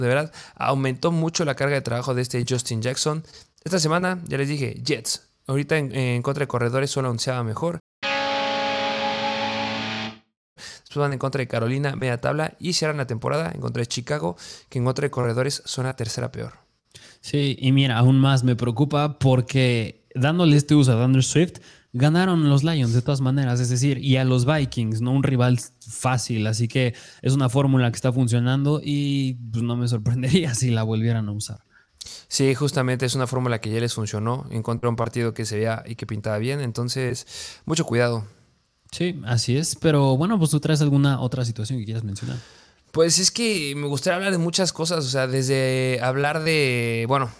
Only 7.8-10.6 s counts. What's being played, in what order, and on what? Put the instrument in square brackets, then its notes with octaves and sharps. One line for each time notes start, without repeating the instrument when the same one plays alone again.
[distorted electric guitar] A2 G#3 [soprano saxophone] C#4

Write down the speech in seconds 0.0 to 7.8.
De verdad, aumentó mucho la carga de trabajo de este Justin Jackson. Esta semana, ya les dije, Jets, Ahorita en, contra de corredores solo onceaba mejor.